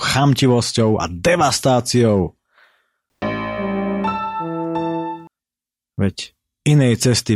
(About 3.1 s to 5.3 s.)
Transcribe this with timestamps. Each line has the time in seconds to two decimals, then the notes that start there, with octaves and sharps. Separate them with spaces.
3.22 A1
3.58 G3
4.04 A5 E6
4.40 E3
4.75 A5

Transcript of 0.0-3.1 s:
chamtivosťou a devastáciou.